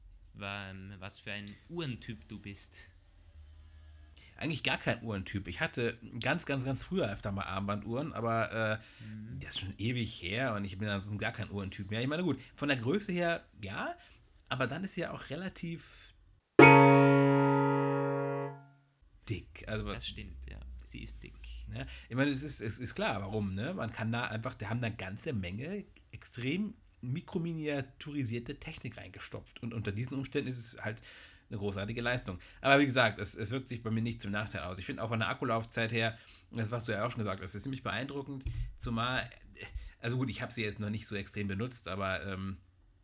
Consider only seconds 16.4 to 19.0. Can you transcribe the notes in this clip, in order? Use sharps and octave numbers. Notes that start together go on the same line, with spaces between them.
C#3 C#4 A#4 A5 C#7 D#7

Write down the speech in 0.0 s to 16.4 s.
wa- was für ein Uhrentyp du bist. Eigentlich gar kein Uhrentyp. Ich hatte ganz, ganz, ganz früher öfter mal Armbanduhren, aber äh, das ist schon ewig her und ich bin ansonsten gar kein Uhrentyp mehr. Ich meine, gut, von der Größe her ja, aber dann ist sie ja auch relativ